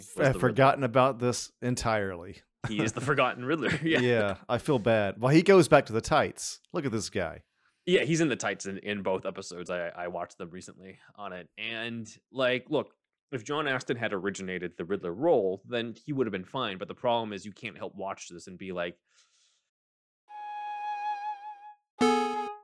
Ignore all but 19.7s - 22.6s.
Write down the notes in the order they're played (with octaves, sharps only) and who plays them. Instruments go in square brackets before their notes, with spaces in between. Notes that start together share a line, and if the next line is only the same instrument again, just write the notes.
[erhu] G#5
[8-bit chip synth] B3 A4 [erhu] G#4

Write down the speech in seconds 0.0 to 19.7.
I've the Riddler. forgotten about this entirely. He is the Forgotten Riddler. yeah. yeah. I feel bad. Well, he goes back to the tights. Look at this guy. Yeah, he's in the tights in, in both episodes. I, I watched them recently on it. And, like, look, if John Astin had originated the Riddler role, then he would have been fine. But the problem is you can't help watch this and be like,